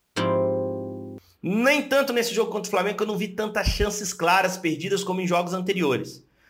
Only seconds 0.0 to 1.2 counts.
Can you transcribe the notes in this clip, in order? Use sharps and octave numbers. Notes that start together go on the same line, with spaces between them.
G#2 F3 C4 E4 G4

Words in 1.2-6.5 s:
Nem tanto nesse jogo contra o Flamengo que eu não vi tantas chances claras perdidas como em jogos anteriores.